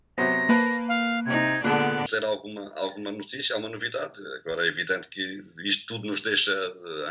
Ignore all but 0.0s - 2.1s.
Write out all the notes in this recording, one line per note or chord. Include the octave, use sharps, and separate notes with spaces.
C3 F#3 B3 C5 A#6
A#3 B4 A5
F5
C3 D#4 G#6
A#2 D3 G#3 A#3 B3 D4 F#6